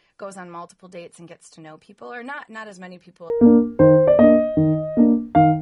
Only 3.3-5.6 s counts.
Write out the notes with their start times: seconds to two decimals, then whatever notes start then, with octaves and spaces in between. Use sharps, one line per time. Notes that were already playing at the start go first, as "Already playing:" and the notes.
Already playing: A#4
3.41 A#3 D4
3.79 D#3 C5
4.07 D5
4.19 A#3 D4 D#5
4.57 D#3
4.97 A#3 D4
5.35 D#3 F5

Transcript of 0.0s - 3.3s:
goes on multiple dates and gets to know people, or not not as many people